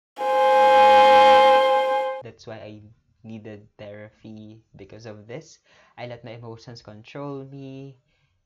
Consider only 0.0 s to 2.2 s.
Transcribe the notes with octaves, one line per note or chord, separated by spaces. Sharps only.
C5 G#5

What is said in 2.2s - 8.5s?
That's why I needed therapy because of this. I let my emotions control me.